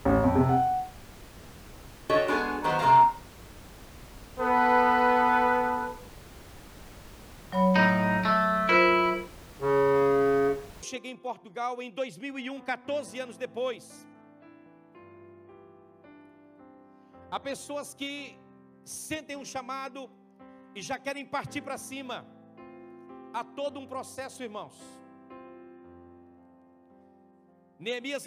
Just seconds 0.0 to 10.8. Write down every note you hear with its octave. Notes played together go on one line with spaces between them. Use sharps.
A1
F2
C3
F#5
D4 F#4 G4 A4 C#5 D#5
G#3 B3 D4 F#4 G#4 A4
D#3 F#3 B3 G4 C5 A#5
C3 A3 A#3 F5 A#5
B3 A4 B4
F#3 C#5 B5
A2 D#4
A3
E4 F4 A#4 C5
C#3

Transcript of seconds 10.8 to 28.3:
cheguei em Portugal em 2001, 14 anos depois. Há pessoas que sentem um chamado e já querem partir para cima. Há todo um processo, irmãos. Neemias